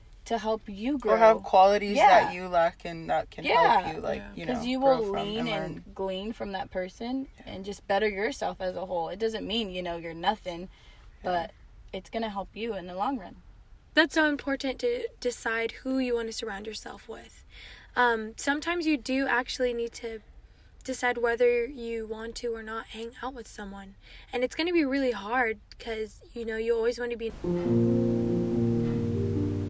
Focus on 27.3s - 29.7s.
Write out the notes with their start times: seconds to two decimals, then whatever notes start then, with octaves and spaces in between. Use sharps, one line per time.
27.44 F3
27.65 A#2
27.86 C4
28.08 D#4
28.29 F3
28.51 A#2
28.72 D#3
28.93 G2
29.14 G3
29.35 D4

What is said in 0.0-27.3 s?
to help you grow. Or have qualities Yeah. that you lack and that can Yeah. help you like Yeah. you know because you grow will lean and and, glean from that person and just better yourself as a whole. It doesn't mean you know you're nothing, but it's gonna help you in the long run. That's so important to decide who you want to surround yourself with. Um, sometimes you do actually need to decide whether you want to or not hang out with someone. And it's going to be really hard because, you know, you always want to be